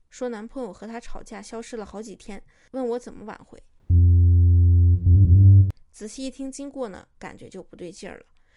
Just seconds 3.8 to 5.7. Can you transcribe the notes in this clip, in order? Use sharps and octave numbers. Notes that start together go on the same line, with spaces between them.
F2
F2
G2
F2
G2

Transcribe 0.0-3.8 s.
说男朋友和她吵架，消失了好几天，问我怎么挽回。